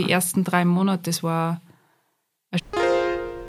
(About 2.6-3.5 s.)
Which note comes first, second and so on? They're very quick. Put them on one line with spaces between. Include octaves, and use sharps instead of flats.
G#4 F4 A#4 C5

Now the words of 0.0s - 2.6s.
die ersten drei Monate, das war eine